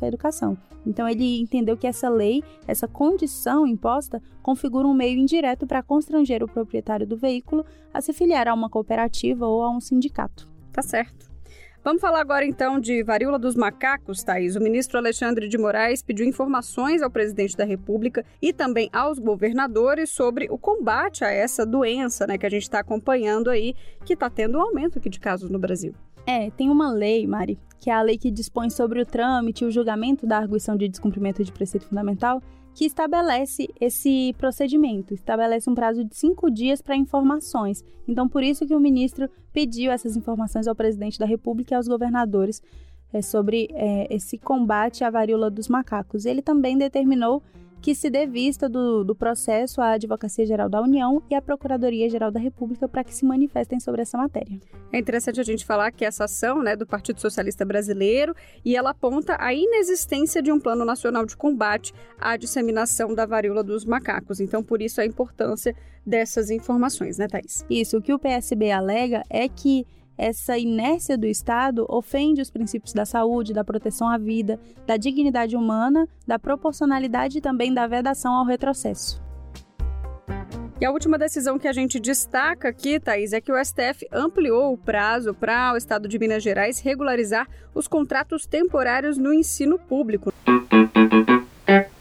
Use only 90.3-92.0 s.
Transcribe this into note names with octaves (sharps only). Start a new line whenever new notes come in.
B2
A2
A2
A2
B2
G3